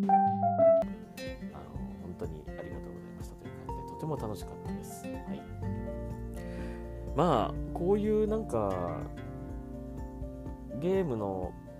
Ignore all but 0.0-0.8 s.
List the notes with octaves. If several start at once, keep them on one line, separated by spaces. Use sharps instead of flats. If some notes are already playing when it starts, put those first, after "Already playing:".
Already playing: G3
G5
G#2
F5
C#4 E5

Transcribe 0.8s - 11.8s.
あの本当にありがとうございましたという感じでとても楽しかったです、はい、まあこういうなんかゲームの